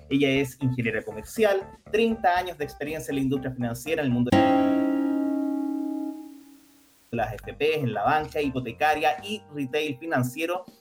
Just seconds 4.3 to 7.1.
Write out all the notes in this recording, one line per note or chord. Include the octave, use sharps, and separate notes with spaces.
C#4 D#4 E4 C5 D#5 G5